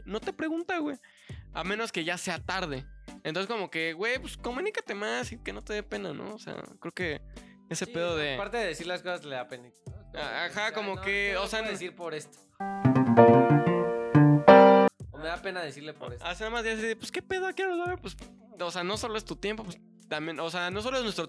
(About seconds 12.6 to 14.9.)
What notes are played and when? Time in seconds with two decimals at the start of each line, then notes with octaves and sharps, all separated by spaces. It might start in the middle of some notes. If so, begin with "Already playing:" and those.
Already playing: G3 G4
12.85 C3
12.95 C3
13.07 A#2
13.17 A#2 A#3 F4 A#4 D5
13.28 A#2
13.33 C3
13.50 D3
13.67 F3
14.15 D3
14.48 G3 C4 A#4 D5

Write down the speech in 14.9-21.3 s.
O me da pena decirle por esto. Hace nada más de pues, ¿qué pedo? ¿A qué hora nos vamos a ver? Pues, o sea, no solo es tu tiempo, pues también, o sea, no solo es nuestro